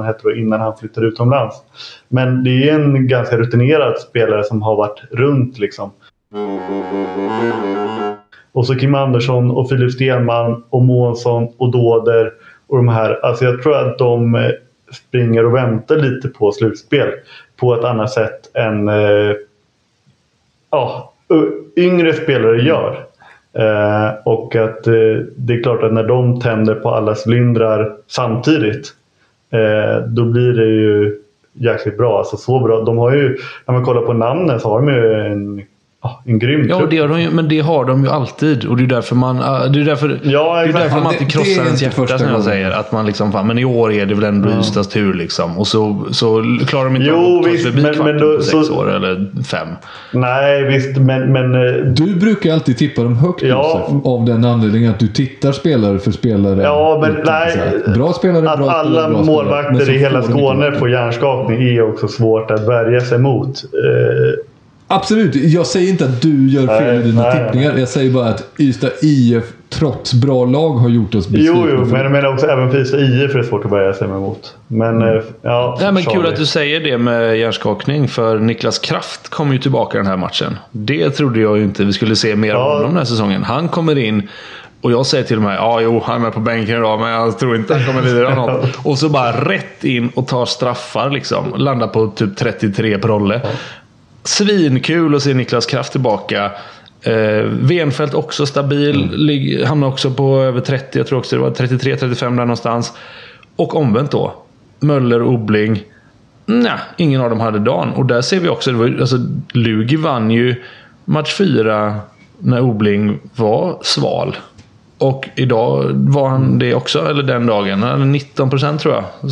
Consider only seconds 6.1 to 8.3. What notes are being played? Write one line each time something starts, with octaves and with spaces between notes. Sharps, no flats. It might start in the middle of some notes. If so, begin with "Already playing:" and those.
G#2
G2
F#2
G2
F#2
G2
F#2
G2
A2
A#2
A2
G#2
G2
G#2
A2
G#2